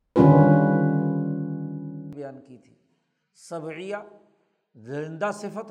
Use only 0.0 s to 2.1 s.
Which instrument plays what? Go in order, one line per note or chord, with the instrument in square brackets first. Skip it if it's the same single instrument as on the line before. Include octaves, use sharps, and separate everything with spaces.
[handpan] D3 D#3 G3 C#4 F4 B4